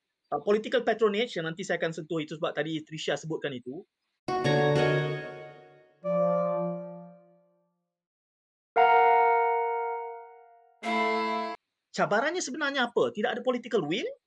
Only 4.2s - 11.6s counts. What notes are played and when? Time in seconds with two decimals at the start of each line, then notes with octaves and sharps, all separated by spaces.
4.28 F#4
4.44 D3 C#5 A#5
4.75 F#4 A#4 C#5 D#5
6.05 F3 D5
8.76 A#4 F5 F#5 A#5
10.84 A3 E4 F5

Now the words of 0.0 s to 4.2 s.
uh, political patronage yang nanti saya akan sentuh itu sebab tadi Trisha sebutkan itu.